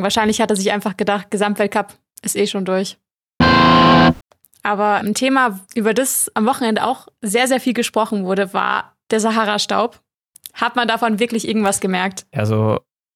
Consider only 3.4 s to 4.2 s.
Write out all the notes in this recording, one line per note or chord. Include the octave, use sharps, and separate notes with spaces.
E2 C5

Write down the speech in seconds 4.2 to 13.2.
Aber ein Thema, über das am Wochenende auch sehr, sehr viel gesprochen wurde, war der Sahara-Staub. Hat man davon wirklich irgendwas gemerkt? Also